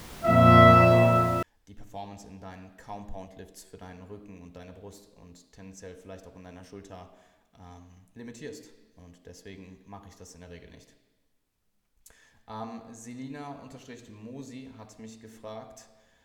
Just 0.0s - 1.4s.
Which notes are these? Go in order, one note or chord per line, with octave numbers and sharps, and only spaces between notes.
F2 A#2 E5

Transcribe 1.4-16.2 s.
die Performance in deinen Compound-Lifts für deinen Rücken und deine Brust und tendenziell vielleicht auch in deiner Schulter ähm, limitierst. Und deswegen mache ich das in der Regel nicht. Ähm, Selina-Mosi hat mich gefragt,